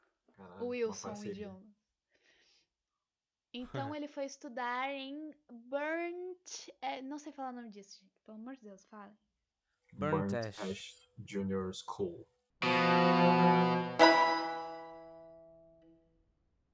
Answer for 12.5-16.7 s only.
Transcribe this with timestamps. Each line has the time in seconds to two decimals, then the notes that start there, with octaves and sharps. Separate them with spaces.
12.63 B2 F3
13.99 E3 E4 F#5 B5